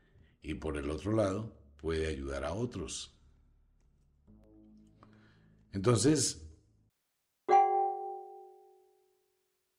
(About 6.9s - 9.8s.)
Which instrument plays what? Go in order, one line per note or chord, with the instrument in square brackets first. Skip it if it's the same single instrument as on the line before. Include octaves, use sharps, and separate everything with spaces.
[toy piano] F#4 G#4 D5 F#5 G5 C6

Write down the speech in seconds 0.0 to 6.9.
y por el otro lado puede ayudar a otros. Entonces,